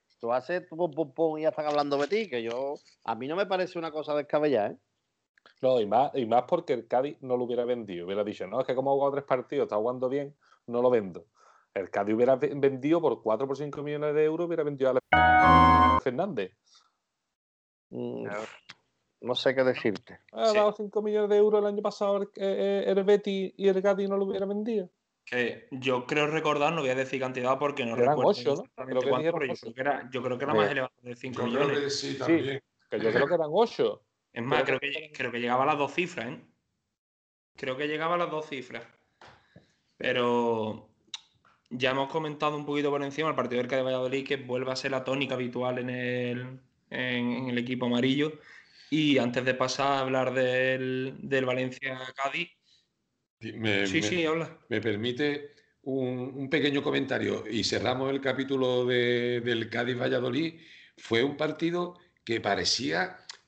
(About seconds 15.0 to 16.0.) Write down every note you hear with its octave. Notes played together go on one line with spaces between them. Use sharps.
E2 D#4 F#5 G#5
E2 C4 C#5 C6